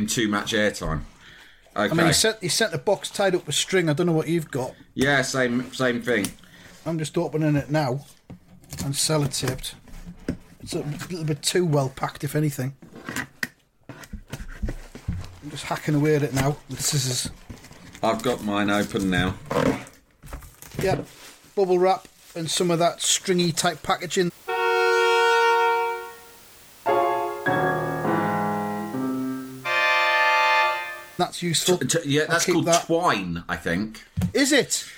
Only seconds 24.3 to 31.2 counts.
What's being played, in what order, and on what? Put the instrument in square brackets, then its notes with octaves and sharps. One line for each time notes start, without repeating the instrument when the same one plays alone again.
[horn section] F#4 A#4
[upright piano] F4 G#4 C#5 F5 A5
D#1 C#4 F#4 G#6
G#2 E3
C3
[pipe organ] F4 C5 D5 D#5 A5 D6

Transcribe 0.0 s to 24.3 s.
him too much airtime. Okay. I mean, he sent he sent a box tied up with string. I don't know what you've got. yeah, same same thing. I'm just opening it now and sellotaped. It's a little bit too well packed, if anything. I'm just hacking away at it now with scissors. I've got mine open now. Yep. bubble wrap and some of that stringy type packaging.